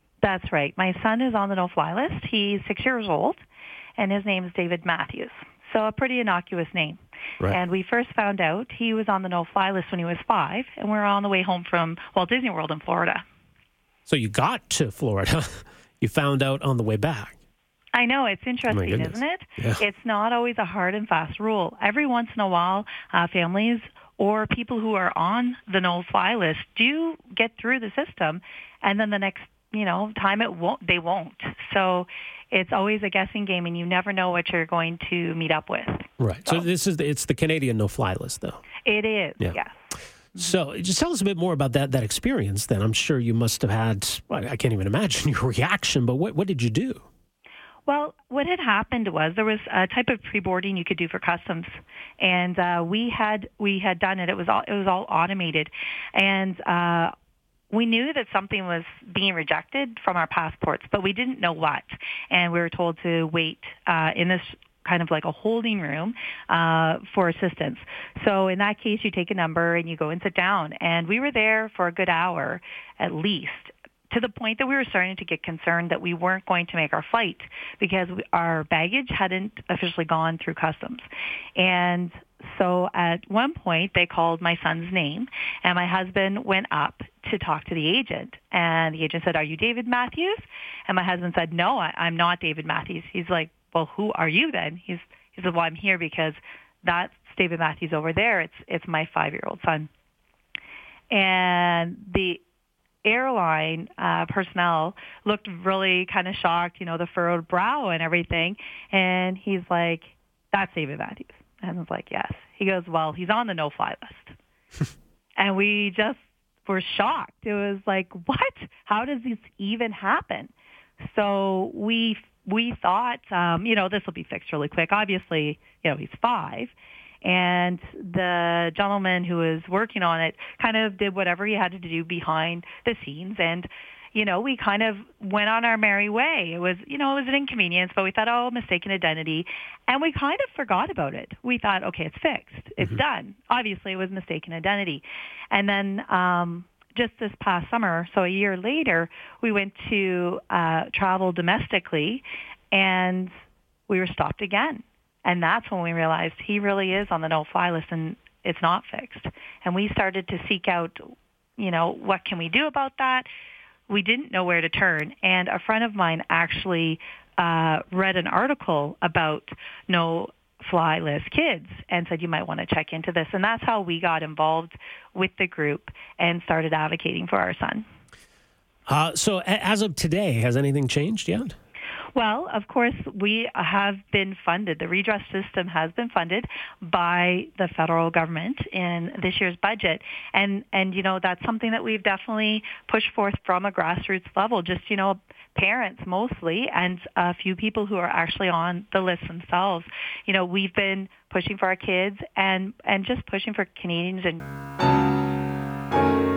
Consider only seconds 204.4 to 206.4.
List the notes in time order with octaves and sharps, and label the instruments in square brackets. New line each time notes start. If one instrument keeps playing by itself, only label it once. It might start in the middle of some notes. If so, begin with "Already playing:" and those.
Already playing: [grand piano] C#2 G#3
C#2 C#3 F#3 A5
F#2 D#3 A3 C#4 G#5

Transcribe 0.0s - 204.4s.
That's right. My son is on the no-fly list. He's six years old, and his name is David Matthews. So a pretty innocuous name. Right. And we first found out he was on the no-fly list when he was five, and we were on the way home from Walt Disney World in Florida. So you got to Florida. you found out on the way back. I know it's interesting, isn't it? Yeah. It's not always a hard and fast rule. Every once in a while, uh, families or people who are on the no-fly list do get through the system, and then the next you know, time it won't, they won't. So it's always a guessing game, and you never know what you're going to meet up with. Right. So, so this is the, it's the Canadian no-fly list, though. It is. Yeah. Yes. So, just tell us a bit more about that that experience. Then I'm sure you must have had. I can't even imagine your reaction. But what what did you do? Well, what had happened was there was a type of pre-boarding you could do for customs, and uh, we had we had done it. It was all it was all automated, and uh, we knew that something was being rejected from our passports, but we didn't know what. And we were told to wait uh, in this kind of like a holding room uh, for assistance. So in that case, you take a number and you go and sit down. And we were there for a good hour at least to the point that we were starting to get concerned that we weren't going to make our flight because we, our baggage hadn't officially gone through customs. And so at one point they called my son's name and my husband went up to talk to the agent. And the agent said are you david matthews? And my husband said no I, i'm not david matthews. He's like well who are you then? He's he said well i'm here because that's david matthews over there. It's it's my five year old son. And the airline uh, personnel looked really kind of shocked you know the furrowed brow and everything. And he's like that's david matthews and I was like, yes. He goes, well, he's on the no-fly list. and we just were shocked. It was like, what? How does this even happen? So we we thought, um, you know, this will be fixed really quick. Obviously, you know, he's five. And the gentleman who was working on it kind of did whatever he had to do behind the scenes and you know, we kind of went on our merry way. It was, you know, it was an inconvenience, but we thought, oh, mistaken identity. And we kind of forgot about it. We thought, okay, it's fixed. It's mm-hmm. done. Obviously, it was mistaken identity. And then um, just this past summer, so a year later, we went to uh, travel domestically and we were stopped again. And that's when we realized he really is on the no-fly list and it's not fixed. And we started to seek out, you know, what can we do about that? We didn't know where to turn. And a friend of mine actually uh, read an article about no fly list kids and said you might want to check into this. And that's how we got involved with the group and started advocating for our son. Uh, so as of today, has anything changed yet? Well, of course, we have been funded. The redress system has been funded by the federal government in this year's budget, and and you know that's something that we've definitely pushed forth from a grassroots level. Just you know, parents mostly, and a few people who are actually on the list themselves. You know, we've been pushing for our kids and and just pushing for Canadians in